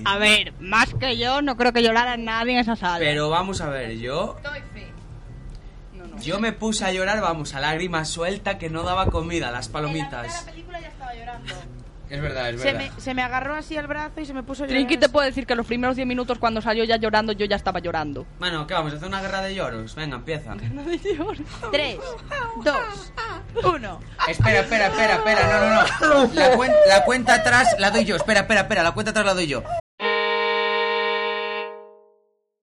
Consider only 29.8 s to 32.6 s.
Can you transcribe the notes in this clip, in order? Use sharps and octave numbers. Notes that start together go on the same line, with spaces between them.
G#3 A#4